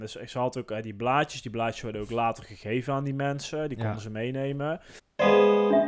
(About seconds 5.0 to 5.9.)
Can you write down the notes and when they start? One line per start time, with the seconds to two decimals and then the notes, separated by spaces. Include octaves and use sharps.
5.19 G#3 B3 C5 D5 F5
5.70 D4 E5